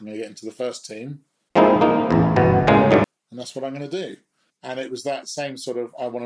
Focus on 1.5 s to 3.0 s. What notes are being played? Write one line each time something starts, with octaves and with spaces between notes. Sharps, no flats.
F3 G#3 A#3 C4 D#4 E4
A#3 D#4
A1 E2
G1 B2 B3
A2 C#3 G#3 A#3
G2 D3 F#3 D#4